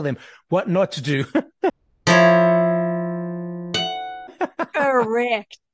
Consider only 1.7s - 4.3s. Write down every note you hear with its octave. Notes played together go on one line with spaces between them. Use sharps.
F3 E4 C#5
F#5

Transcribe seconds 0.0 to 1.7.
them what not to do.